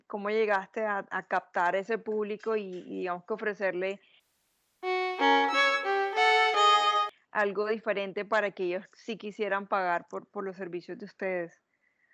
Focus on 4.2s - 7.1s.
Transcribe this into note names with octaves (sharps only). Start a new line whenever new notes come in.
F#4
C#4 A#4
C#5 E6
G4
A4 F#5
G#4 D#5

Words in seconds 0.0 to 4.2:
¿Cómo llegaste a, captar ese público y, y, digamos que ofrecerle